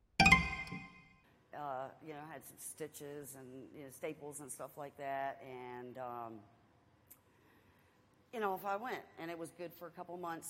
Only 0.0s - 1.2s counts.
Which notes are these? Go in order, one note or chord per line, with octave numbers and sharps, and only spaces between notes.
G5
D#6
C6